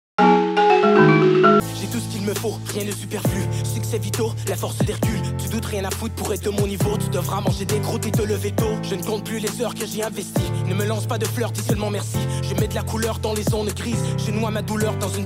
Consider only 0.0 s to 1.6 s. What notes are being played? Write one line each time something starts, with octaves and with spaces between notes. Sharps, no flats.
F#3 B3 E4 G#4 G#5
G#4 G#5
F#4 F#5
G#3 G#4
D#3 A3 D#4 F#4
E4
F#4
F#4
G#3 G#4